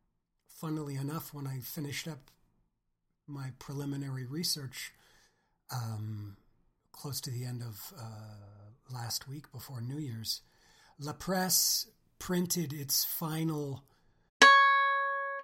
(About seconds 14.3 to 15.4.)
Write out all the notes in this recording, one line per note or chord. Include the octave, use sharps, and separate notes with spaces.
C#5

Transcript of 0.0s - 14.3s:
funnily enough, when I finished up my preliminary research um, close to the end of uh, last week before New Year's, La Presse printed its final